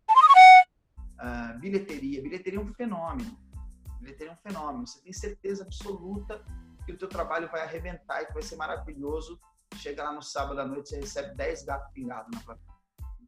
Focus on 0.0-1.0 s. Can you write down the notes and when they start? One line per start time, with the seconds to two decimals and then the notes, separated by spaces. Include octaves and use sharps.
0.09 A5
0.16 C6
0.22 D#6
0.29 C#6
0.35 F#5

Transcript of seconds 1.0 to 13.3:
uh, bilheteria. Bilheteria é um fenômeno. Bilheteria é um fenômeno. Você tem certeza absoluta que o teu trabalho vai arrebentar e que vai ser maravilhoso. Chega lá no sábado à noite, você recebe 10 gatos pingados na plateia.